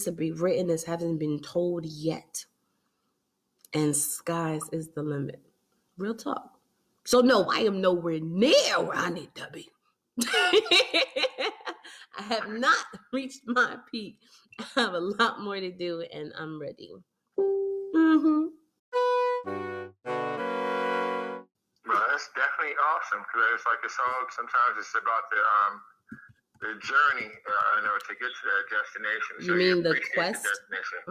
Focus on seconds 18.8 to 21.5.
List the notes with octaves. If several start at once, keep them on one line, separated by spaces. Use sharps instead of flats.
B4
G2 F#4
B2 D3 F#4
F#3 A#3 C#4 F#4 B4